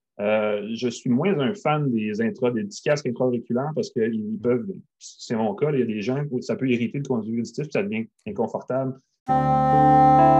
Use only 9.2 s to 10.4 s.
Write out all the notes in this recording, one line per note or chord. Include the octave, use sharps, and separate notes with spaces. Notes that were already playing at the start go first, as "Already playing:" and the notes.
D2 C4
D3
E4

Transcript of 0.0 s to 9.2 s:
Euh, je suis moins un fan des intras, des petits casques intra-auriculaires parce qu'ils peuvent, c'est mon cas, il y a des gens où ça peut irriter le conduit auditif, ça devient inconfortable.